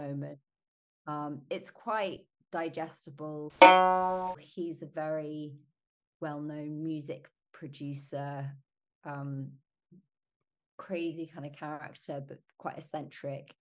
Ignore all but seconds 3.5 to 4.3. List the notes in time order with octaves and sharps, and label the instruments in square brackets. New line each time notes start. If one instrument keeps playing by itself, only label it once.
[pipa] F#3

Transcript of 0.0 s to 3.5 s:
moment. Um, it's quite digestible.